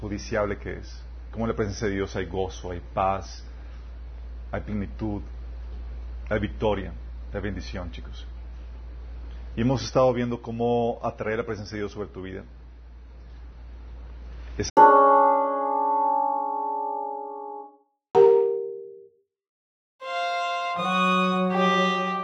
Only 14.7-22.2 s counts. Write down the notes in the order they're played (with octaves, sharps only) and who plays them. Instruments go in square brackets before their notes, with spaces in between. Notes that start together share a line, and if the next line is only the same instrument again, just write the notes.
[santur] C#4 D4 G#4 D#5
[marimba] G4 A#4 F#5 A#5
[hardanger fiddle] C5 F5
[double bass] F#3 [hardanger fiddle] F#4 D#6
[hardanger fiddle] G4 D#5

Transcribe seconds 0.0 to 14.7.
codiciable que es. Como en la presencia de Dios hay gozo, hay paz, hay plenitud, hay victoria, hay bendición, chicos. Y hemos estado viendo cómo atraer la presencia de Dios sobre tu vida. Es